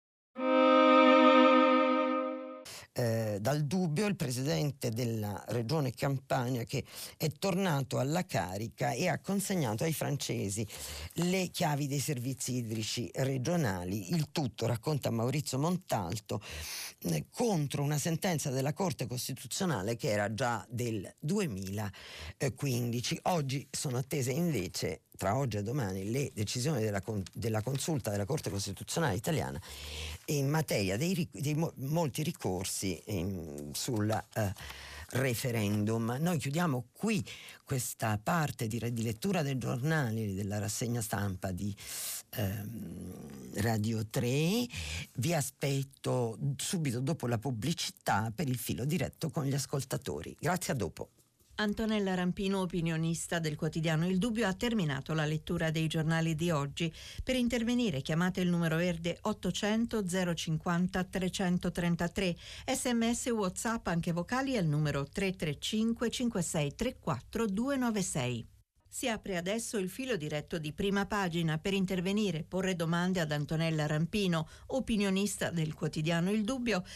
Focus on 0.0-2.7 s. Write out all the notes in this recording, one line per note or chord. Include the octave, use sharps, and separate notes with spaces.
C4 D#4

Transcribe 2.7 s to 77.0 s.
eh, dal dubbio, il presidente della regione Campania che è tornato alla carica e ha consegnato ai francesi le chiavi dei servizi idrici regionali, il tutto, racconta Maurizio Montalto, eh, contro una sentenza della Corte Costituzionale che era già del 2015. Oggi sono attese invece tra oggi e domani le decisioni della, della, consulta della Corte Costituzionale italiana in materia dei, dei molti ricorsi in, sul eh, referendum. Noi chiudiamo qui questa parte di, di, lettura dei giornali, della rassegna stampa di ehm, Radio 3. Vi aspetto subito dopo la pubblicità per il filo diretto con gli ascoltatori. Grazie a dopo. Antonella Rampino, opinionista del quotidiano Il Dubbio, ha terminato la lettura dei giornali di oggi. Per intervenire chiamate il numero verde 800 050 333, sms whatsapp anche vocali al numero 335 5634 296. Si apre adesso il filo diretto di prima pagina per intervenire e porre domande ad Antonella Rampino, opinionista del quotidiano Il Dubbio.